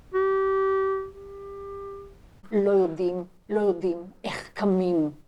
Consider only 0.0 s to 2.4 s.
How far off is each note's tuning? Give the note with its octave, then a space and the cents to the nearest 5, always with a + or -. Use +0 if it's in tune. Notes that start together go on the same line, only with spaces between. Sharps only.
G4 -25
G4 +20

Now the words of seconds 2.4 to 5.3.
לא יודעים, לא יודעים איך קמים,